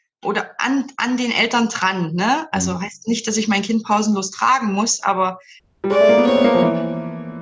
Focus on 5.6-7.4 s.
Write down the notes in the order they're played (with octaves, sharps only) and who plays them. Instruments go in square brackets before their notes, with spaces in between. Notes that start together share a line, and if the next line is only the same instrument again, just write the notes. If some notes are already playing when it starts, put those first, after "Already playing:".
[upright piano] G3
[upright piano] G#3 [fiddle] D5
[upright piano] A3
A#3
B3
[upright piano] C4 [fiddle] C#5
[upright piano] B3
A#3
F3
E3